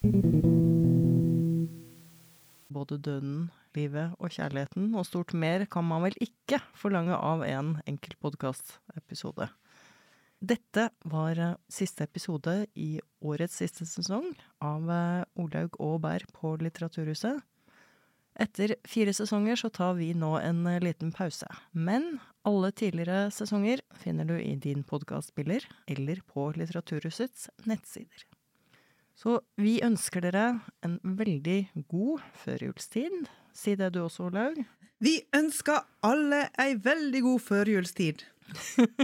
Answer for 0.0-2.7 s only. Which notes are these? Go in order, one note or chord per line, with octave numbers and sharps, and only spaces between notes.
A#2 G#3
G3
A#2 E3
D#3
A#2 E3
A#2
B2
B2
B2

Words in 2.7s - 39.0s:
både døden, livet og kjærligheten, og stort mer kan man vel ikke forlange av en enkelt podkastepisode. Dette var eh, siste episode i årets siste sesong av eh, Olaug og Bær på Litteraturhuset. Etter fire sesonger så tar vi nå en liten pause, men alle tidligere sesonger finner du i din podkastspiller eller på Litteraturhusets nettsider. Så vi ønsker dere en veldig god førjulstid. Si det du også, Olaug. Vi ønsker alle ei veldig god førjulstid.